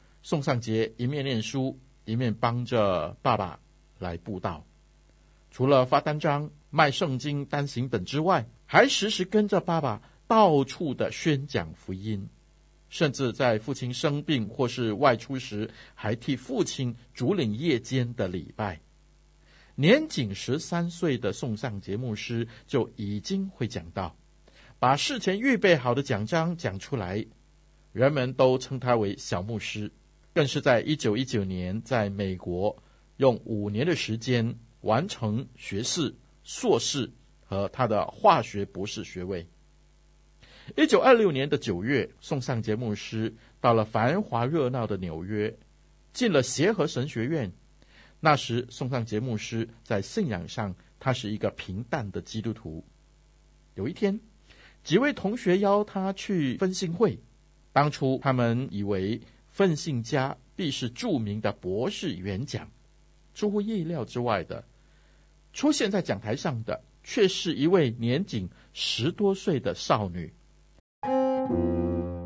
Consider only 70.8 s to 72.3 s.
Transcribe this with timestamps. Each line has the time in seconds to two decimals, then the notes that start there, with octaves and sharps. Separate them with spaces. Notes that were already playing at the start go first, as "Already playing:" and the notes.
71.03 C4 G#5
71.49 F2 B3 E4 F4